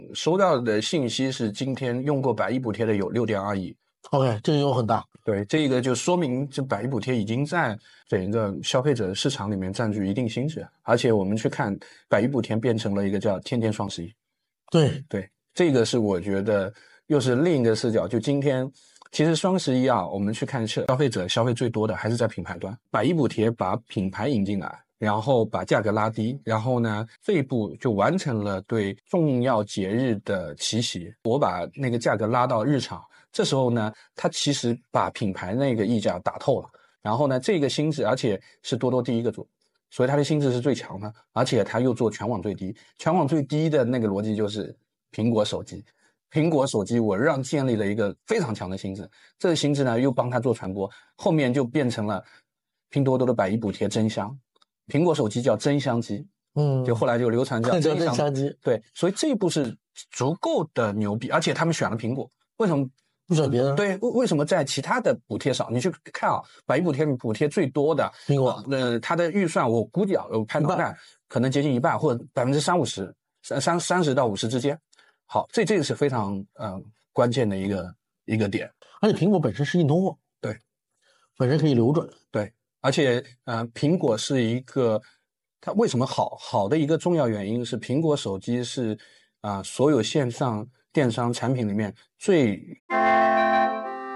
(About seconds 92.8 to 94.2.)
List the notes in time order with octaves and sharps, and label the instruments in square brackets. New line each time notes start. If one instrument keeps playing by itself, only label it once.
[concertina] A3 C4 F4 F5
F5
E5
G5
G5
C4 G4